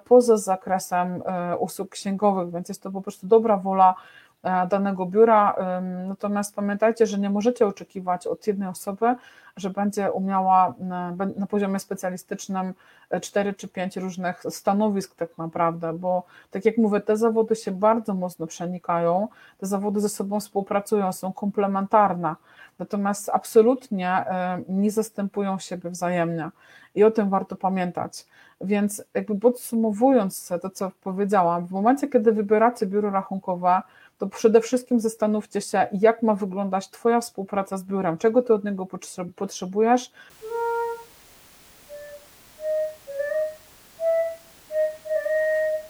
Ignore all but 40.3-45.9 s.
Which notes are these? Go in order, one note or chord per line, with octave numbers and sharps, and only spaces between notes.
A4
A#4
D5
D#5
C#5
D5
D#5
E5
D#5
D#5
D5
D#5